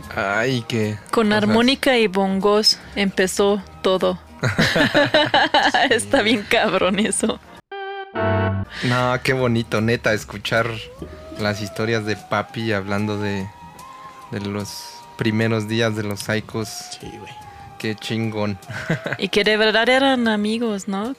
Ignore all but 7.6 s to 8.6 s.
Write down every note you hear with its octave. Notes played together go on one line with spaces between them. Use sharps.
G4
G2 A3 A#3 E4 F#4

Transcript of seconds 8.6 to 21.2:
No, qué bonito, neta, escuchar las historias de papi hablando de, de los primeros días de los Psychos. Sí, güey. Qué chingón. Y que de verdad eran amigos, ¿no?